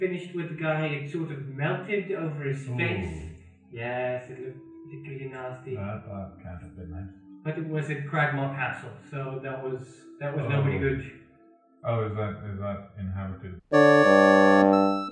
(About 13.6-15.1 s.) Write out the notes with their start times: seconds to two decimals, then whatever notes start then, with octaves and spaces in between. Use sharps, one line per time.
13.73 D3 C#5 D5
14.05 G2
14.72 E6